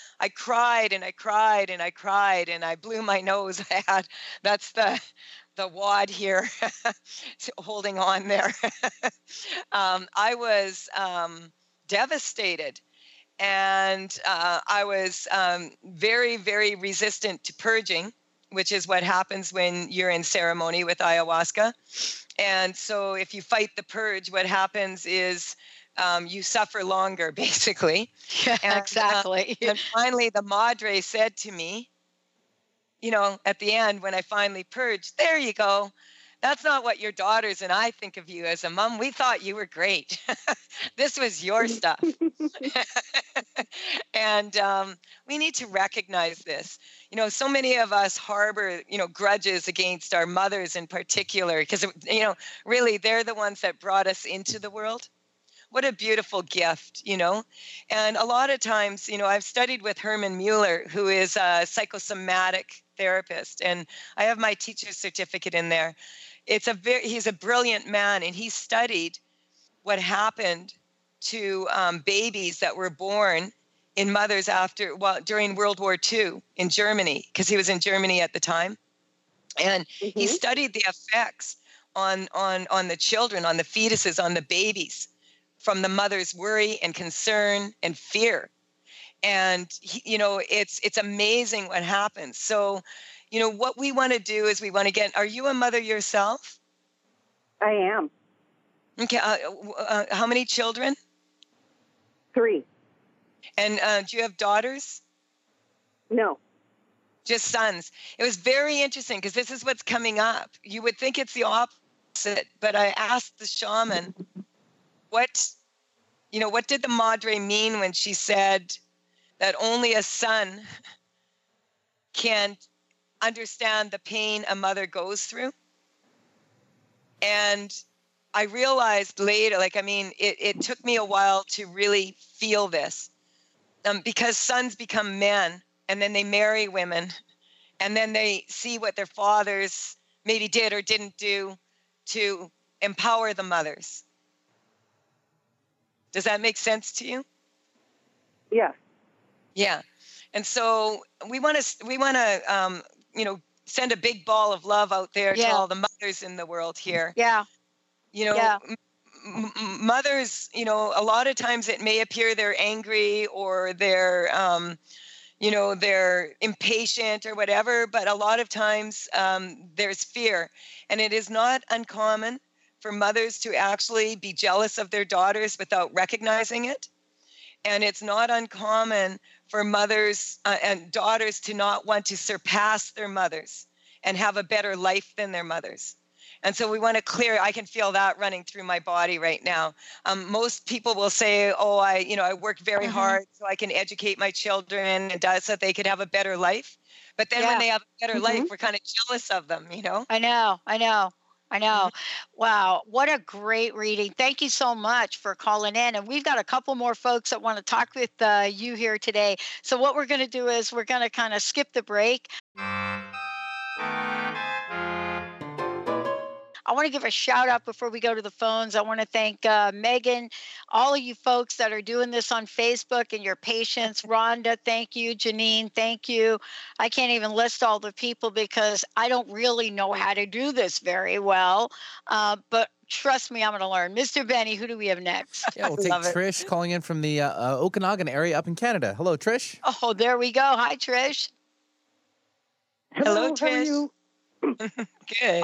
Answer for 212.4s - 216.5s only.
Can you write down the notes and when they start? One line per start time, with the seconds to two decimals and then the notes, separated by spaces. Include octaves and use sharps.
212.57 G2 C5 D6 E6
213.13 G5 D#6 E6
213.78 D#3 A3 B3 D#4 G5 D6
214.34 C5 E5 G#5 A6
214.69 F2 G#3 F4
215.41 D3
215.58 G2 D3 F4 C5 F#5 A5
215.86 A#2 G#3 E4 B4 D5
216.05 C#5 C6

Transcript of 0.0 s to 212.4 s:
I cried and I cried and I cried and I blew my nose. I had that's the the wad here holding on there. um, I was um, devastated and uh, I was um, very, very resistant to purging, which is what happens when you're in ceremony with ayahuasca. And so, if you fight the purge, what happens is um, you suffer longer, basically. Yeah, And, uh, exactly. and finally, the madre said to me, you know, at the end when I finally purged, there you go. That's not what your daughters and I think of you as a mom. We thought you were great. this was your stuff. and um, we need to recognize this. You know, so many of us harbor, you know, grudges against our mothers in particular, because, you know, really they're the ones that brought us into the world what a beautiful gift, you know. And a lot of times, you know, I've studied with Herman Mueller, who is a psychosomatic therapist, and I have my teacher's certificate in there. It's a very, he's a brilliant man, and he studied what happened to um, babies that were born in mothers after, well, during World War II in Germany, because he was in Germany at the time, and he studied the effects on on on the children, on the fetuses, on the babies from the mother's worry and concern and fear. And he, you know it's it's amazing what happens. So you know what we want to do is we want to get are you a mother yourself I am. okay uh, uh, how many children Three. and uh, do you have daughters No. just sons. It was very interesting because this is what's coming up. You would think it's the opposite, but I asked the shaman, what, you know, what did the madre mean when she said that only a son can understand the pain a mother goes through? And I realized later, like, I mean, it, it took me a while to really feel this um, because sons become men and then they marry women and then they see what their fathers maybe did or didn't do to empower the mothers. Does that make sense to you? Yeah. Yeah. And so we want to we want to um, you know send a big ball of love out there Yeah. to all the mothers in the world here. Yeah. You know, Yeah. m- m- mothers, you know, a lot of times it may appear they're angry or they're, um, you know, they're impatient or whatever, but a lot of times um, there's fear. And it is not uncommon for mothers to actually be jealous of their daughters without recognizing it. And it's not uncommon for mothers uh, and daughters to not want to surpass their mothers and have a better life than their mothers. And so we want to clear. I can feel that running through my body right now. Um, most people will say, "Oh, I, you know, I worked very Mhm. hard so I can educate my children and so that they could have a better life." But then when they have a better life, Mhm. we're kind of jealous of them, you know. I know, I know, I know. Wow, what a great reading. Thank you so much for calling in. And we've got a couple more folks that want to talk with uh, you here today. So, what we're going to do is we're going to kind of skip the break.